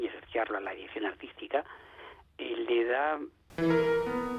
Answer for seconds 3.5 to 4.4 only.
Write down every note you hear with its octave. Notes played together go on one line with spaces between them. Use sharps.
E3
A#4
B3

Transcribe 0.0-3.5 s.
y asociarlo a la dirección artística eh, le da